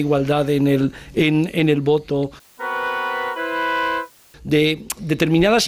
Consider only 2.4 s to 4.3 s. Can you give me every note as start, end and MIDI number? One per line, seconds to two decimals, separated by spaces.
2.60 3.31 59
2.60 3.31 60
2.60 3.31 66
2.60 3.31 70
2.60 3.31 71
3.36 3.99 64
3.36 3.99 71
3.36 3.99 72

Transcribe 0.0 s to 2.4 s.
igualdad en el, en, en el voto,